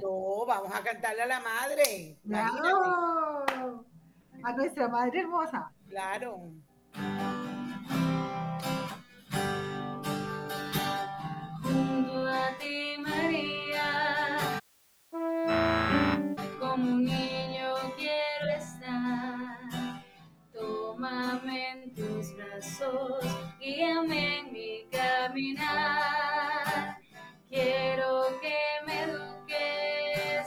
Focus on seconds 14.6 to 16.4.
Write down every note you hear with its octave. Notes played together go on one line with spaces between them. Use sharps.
E4
E2 A2 E6
G3 C#4 D4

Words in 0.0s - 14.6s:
No, vamos a cantarle a la madre. Claro. A nuestra madre hermosa. Claro. Junto a ti, María,